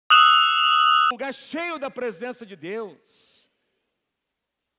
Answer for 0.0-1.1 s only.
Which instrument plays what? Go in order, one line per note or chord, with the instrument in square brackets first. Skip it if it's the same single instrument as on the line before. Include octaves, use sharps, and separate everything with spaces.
[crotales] D#6 E6 F#6 E7 F#7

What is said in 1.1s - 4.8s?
lugar cheio da presença de Deus.